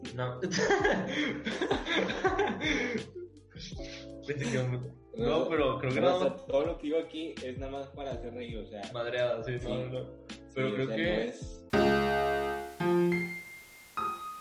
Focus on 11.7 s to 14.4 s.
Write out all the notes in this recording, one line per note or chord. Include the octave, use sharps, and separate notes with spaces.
C#2
F3
C7
D#6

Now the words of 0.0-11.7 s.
No. pensé que iba a matar. No, pero creo que nada más... todo lo que digo aquí es nada más para hacer reír, o sea. Madreada, sí, Sí. no, no, no. Pero sí, creo o sea, que... no es-